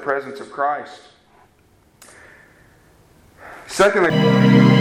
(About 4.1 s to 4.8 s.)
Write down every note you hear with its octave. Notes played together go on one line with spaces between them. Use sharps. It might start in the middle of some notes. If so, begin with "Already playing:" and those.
Already playing: C3 D#3 G3 A#3 B5
C6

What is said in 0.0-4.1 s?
presence of Christ. Secondly,